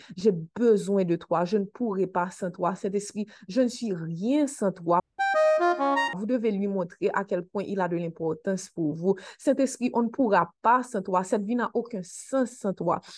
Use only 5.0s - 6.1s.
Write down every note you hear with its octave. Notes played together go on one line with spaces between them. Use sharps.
G5
D#5
F4
C#4
A#5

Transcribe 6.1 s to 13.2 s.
Vous devez lui montrer à quel point il a de l'importance pour vous. Cet esprit, on ne pourra pas sans toi cette vie n'a aucun sens sans toi.